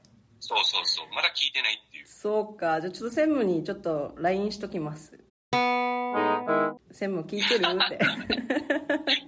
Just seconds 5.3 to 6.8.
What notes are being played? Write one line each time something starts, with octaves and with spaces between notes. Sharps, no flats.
B3
A2 G#3 D#4
D#3 G#3 E4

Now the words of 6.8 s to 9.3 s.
専務聞いてる？って。